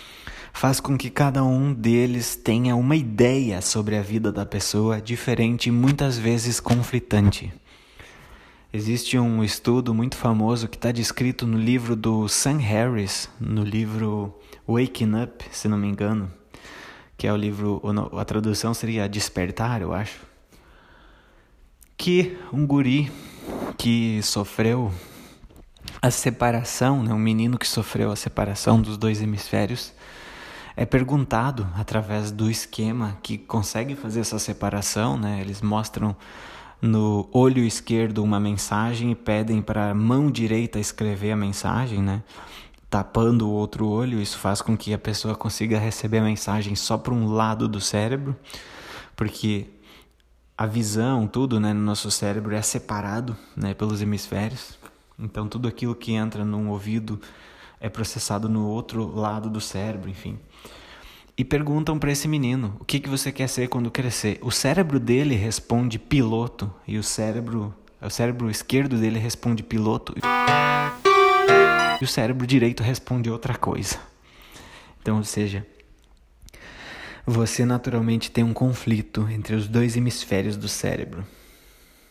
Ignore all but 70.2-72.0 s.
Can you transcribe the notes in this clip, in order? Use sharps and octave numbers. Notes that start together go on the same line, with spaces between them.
B3 G4
D3 D4
F#4 G4 D6
D#3 A#3 F4
B5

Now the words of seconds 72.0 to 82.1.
o cérebro direito responde outra coisa. Então, ou seja, você naturalmente tem um conflito entre os dois hemisférios do cérebro.